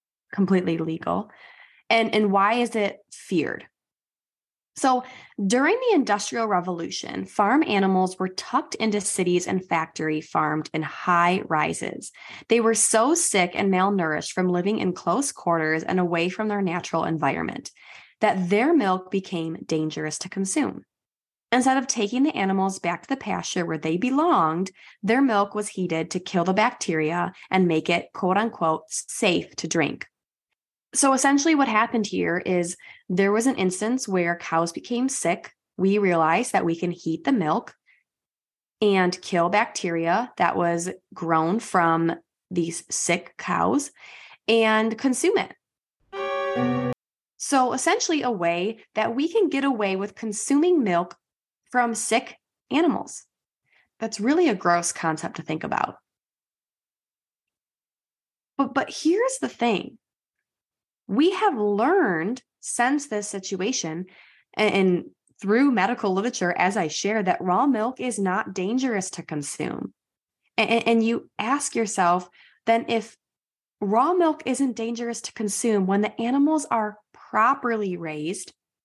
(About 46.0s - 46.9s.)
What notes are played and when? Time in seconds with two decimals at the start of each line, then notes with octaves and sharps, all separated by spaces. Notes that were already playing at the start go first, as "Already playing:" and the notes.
46.13 G4 C#5
46.55 F2 C3 B3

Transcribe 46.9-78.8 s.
So essentially, a way that we can get away with consuming milk from sick animals. That's really a gross concept to think about. But, but here's the thing we have learned since this situation and, and through medical literature, as I share, that raw milk is not dangerous to consume. And, and you ask yourself, then if raw milk isn't dangerous to consume when the animals are properly raised,